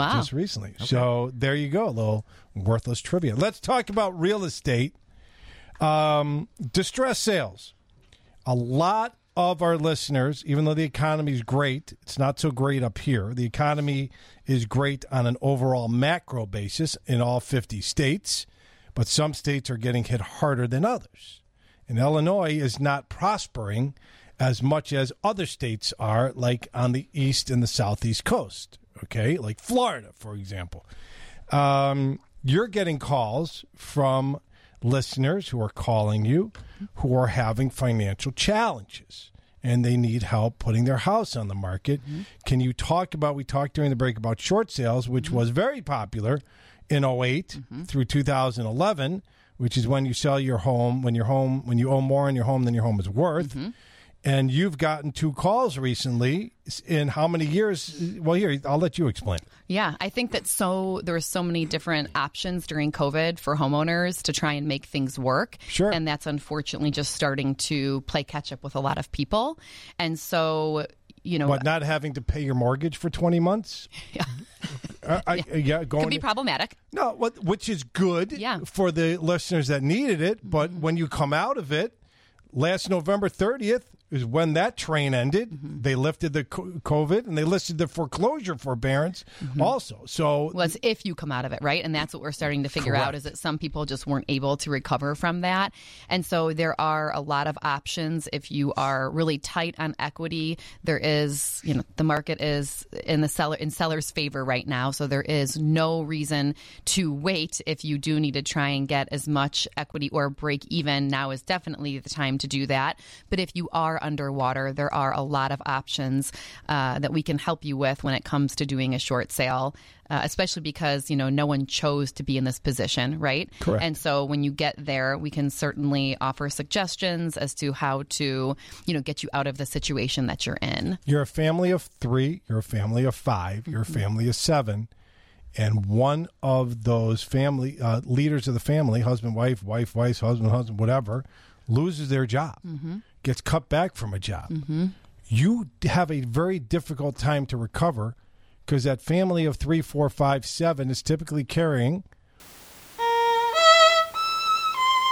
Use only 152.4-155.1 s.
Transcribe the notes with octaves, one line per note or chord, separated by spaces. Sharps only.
A#4
E5
E6
C6